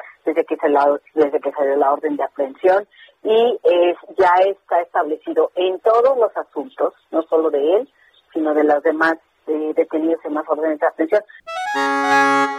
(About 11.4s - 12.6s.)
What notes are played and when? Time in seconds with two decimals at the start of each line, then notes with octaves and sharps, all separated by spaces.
11.47 E5
11.56 F#5
11.66 G#5
11.75 C#4 G#4 A#5
12.03 F#5
12.11 G#5